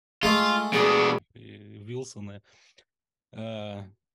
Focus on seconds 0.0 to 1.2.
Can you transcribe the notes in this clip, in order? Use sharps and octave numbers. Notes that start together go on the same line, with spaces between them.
G#3 A3 F4
B2 D4 G#4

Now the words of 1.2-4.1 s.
и Вилсоны. А,